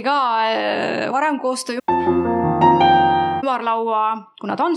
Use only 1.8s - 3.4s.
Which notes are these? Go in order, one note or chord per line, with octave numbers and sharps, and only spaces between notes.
F2 A5
F2
A#3
D#3
F2 A#5
G5